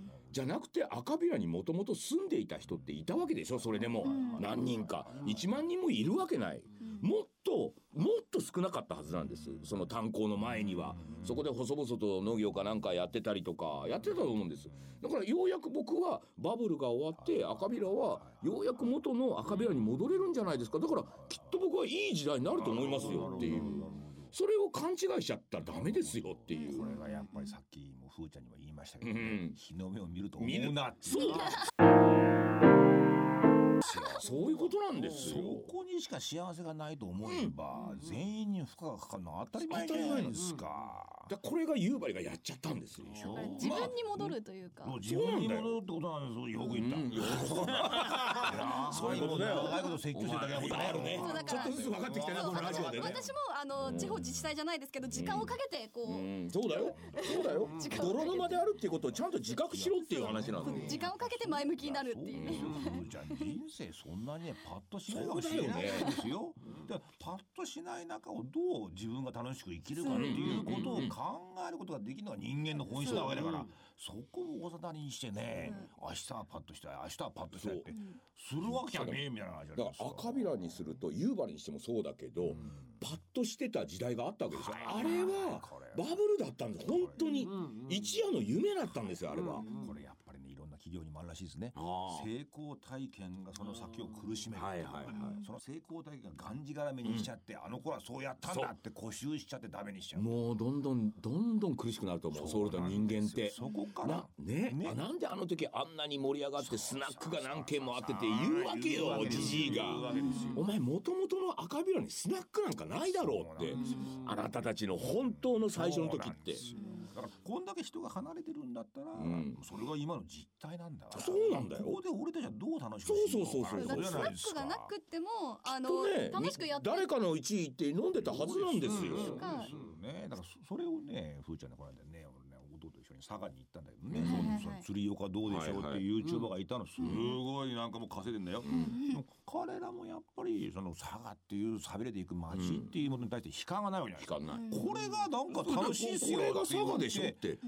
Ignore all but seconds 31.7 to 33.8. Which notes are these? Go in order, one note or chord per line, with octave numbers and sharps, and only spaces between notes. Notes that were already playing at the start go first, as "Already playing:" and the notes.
A2 F3 A#3 D#4
C3 D#3 G3 A#3
D#3 A3 C4